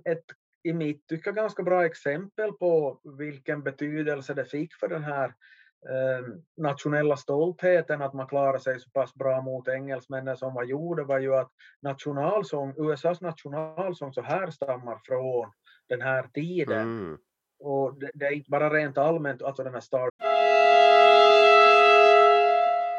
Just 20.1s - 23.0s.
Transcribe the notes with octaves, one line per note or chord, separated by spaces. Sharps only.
G#4 E5 F5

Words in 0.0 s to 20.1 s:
ett i mitt tycke ganska bra exempel på vilken betydelse det fick för den här eh, nationella stoltheten att man klarade sig så pass bra mot engelsmännen som var gjorde var ju att nationalsång, USAs nationalsång så härstammar från den här tiden. Mm. Och det, det, är inte bara rent allmänt, alltså den här Star